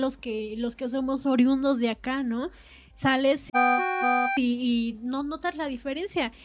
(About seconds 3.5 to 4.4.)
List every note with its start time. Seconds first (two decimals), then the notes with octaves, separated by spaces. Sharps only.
3.54 B3 G5
3.78 F#4
4.02 B3